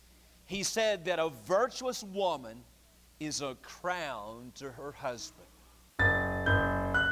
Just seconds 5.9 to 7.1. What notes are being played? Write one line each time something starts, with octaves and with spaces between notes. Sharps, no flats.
F#1 A6
F#1 G6
F#6